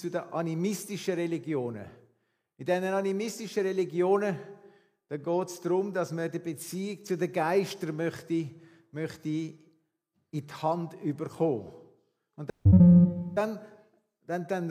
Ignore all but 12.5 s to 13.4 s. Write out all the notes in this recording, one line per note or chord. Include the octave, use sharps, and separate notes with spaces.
G2
F#3
F3